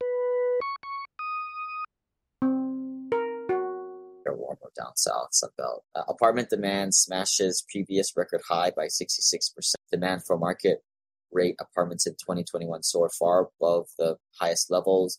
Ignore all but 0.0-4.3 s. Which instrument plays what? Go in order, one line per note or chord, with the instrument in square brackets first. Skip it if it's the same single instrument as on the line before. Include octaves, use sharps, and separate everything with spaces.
[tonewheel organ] B4
C#6
C#6
D#6
[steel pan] C4
A#4
F#4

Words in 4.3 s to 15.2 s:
are warmer down south, Sunbelt. Uh, apartment demand smashes previous record high by 66%. Demand for market rate apartments in 2021 soared far above the highest levels